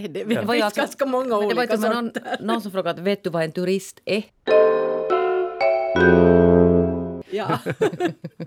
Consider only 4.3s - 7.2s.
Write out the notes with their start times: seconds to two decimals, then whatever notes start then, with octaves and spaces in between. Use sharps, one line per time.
4.47 E2 G4 A4 C5 D#5
5.10 F#4 F5 E6
5.61 C#5 E5 G5
5.96 F2 E4 F#4 G#4 G6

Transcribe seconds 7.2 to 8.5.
Ja.